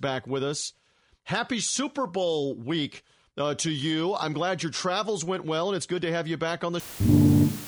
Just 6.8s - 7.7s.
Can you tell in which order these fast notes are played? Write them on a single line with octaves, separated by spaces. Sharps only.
G2 A#2 D3 G#3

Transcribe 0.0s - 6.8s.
back with us. Happy Super Bowl week uh, to you. I'm glad your travels went well, and it's good to have you back on the